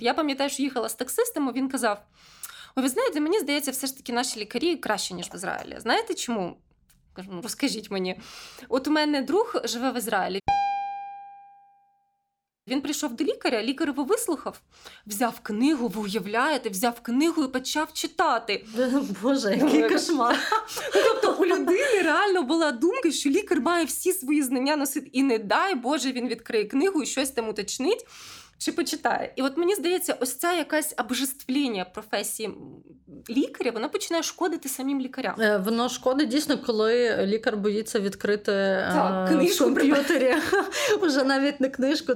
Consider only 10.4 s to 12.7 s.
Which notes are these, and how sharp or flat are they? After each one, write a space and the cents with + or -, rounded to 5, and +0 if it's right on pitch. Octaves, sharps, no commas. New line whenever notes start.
G5 +35